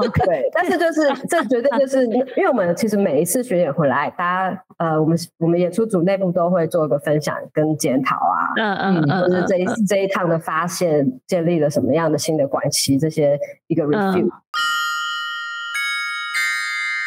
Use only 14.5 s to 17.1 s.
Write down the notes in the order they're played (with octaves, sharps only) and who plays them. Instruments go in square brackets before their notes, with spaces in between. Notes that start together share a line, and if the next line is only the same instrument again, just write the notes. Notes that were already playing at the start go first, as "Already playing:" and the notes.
[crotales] D#6 F6 A#6 F#7
G#6 C#7
G6 A6 A#6 C7 C#7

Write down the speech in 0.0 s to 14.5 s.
对，但是就是 这绝对就是，因为我们其实每一次巡演回来，大家呃，我们我们演出组内部都会做一个分享跟检讨啊，嗯嗯嗯，就是这一这一趟的发现建立了什么样的新的关系，这些一个 review。